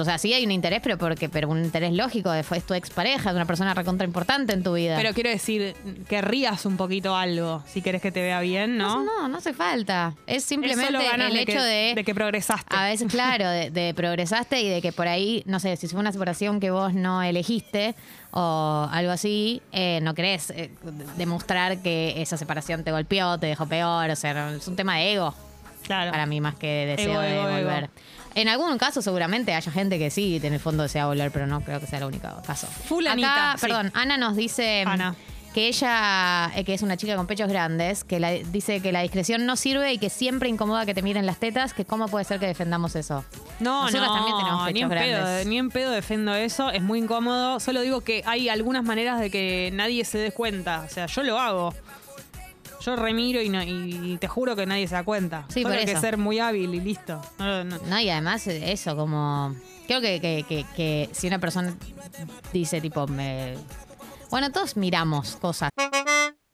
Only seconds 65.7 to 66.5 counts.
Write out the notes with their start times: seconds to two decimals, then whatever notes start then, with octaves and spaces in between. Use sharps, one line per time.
65.78 C#4
65.93 C#4
66.06 D4